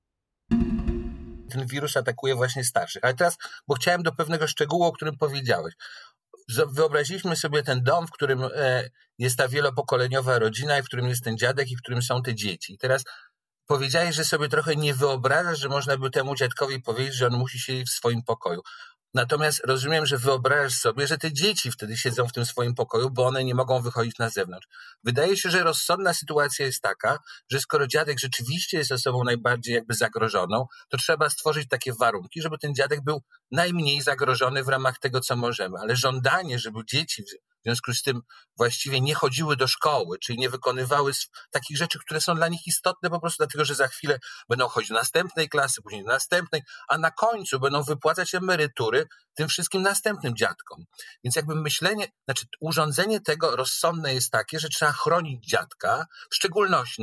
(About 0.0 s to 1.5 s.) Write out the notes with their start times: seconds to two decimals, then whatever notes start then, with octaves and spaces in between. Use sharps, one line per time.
0.51 A#3
0.60 F4
0.69 A3
0.78 F#3
0.88 F4